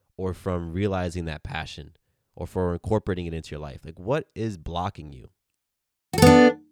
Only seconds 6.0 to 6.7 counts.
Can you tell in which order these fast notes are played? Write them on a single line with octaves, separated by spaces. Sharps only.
F#4 A4 B3 D4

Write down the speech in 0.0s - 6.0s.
or from realizing that passion or for incorporating it into your life? Like, what is blocking you?